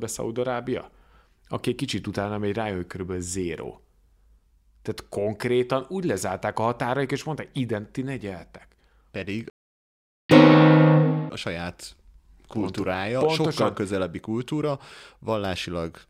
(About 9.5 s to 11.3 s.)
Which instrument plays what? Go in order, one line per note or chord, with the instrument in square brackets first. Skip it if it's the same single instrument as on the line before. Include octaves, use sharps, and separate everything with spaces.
[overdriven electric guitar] D#3 C#5 [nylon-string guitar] B3 C4 A#4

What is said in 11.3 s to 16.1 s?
a saját kultúrája, Pontosan. sokkal közelebbi kultúra, vallásilag